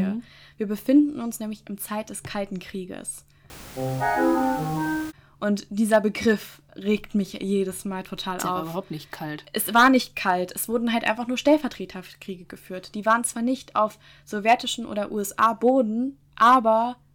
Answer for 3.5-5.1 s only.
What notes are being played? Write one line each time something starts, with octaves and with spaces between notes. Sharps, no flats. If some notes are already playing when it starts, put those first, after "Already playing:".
C3 C4
G#4 D#5 F5 F#5 G#5 A#5
C4 E4 G#4
C4 D4
D#3
D#4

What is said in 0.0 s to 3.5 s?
Mhm. Wir befinden uns nämlich im Zeit des Kalten Krieges.